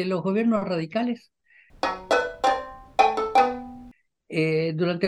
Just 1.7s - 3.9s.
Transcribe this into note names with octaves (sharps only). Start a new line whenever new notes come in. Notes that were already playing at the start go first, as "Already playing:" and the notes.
F#3
B4 D5 E5
C4 D5
A3 G5 G#5
A4
B3 G5